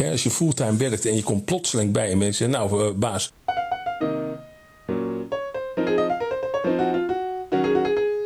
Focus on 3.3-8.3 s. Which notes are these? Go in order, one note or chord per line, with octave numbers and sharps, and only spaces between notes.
F#5
F5
F#5
F5
C3 D#3 A#3 D#4 D#5
A#2 F#3 C#4
C#5
C5
F3 C4 D#4 A#4
G#4
D#5
F5
A#4
C5
C5
C#5
F3 C4 D#4 C5
F#4
F4
F#4
D#3 F#3 C#4 F#4
G#4
F#4
G#4
G#4